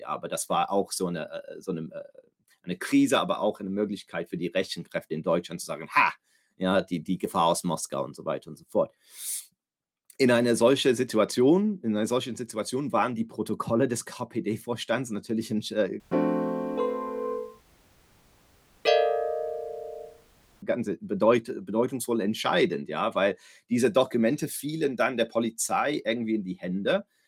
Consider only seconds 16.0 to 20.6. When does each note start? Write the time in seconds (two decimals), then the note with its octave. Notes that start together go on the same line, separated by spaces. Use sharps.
16.11 F3 A3 C4 D4 F#4
16.78 A4 B4 C6
18.85 A4 A#4 D5 D#5 F5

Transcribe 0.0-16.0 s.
Ja, aber das war auch so eine, äh, so eine äh, eine Krise, aber auch eine Möglichkeit für die rechten Kräfte in Deutschland zu sagen, ha, ja, die, die Gefahr aus Moskau und so weiter und so fort. In einer solchen Situation, in einer solchen Situation waren die Protokolle des KPD-Vorstands natürlich äh,